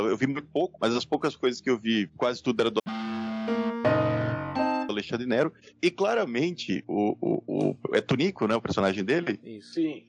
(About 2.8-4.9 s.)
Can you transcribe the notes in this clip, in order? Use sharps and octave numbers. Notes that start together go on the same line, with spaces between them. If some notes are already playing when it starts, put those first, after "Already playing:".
A3 G5
A#3
F#1 A#2 D#4 A4 D#5
C4 D#4 A5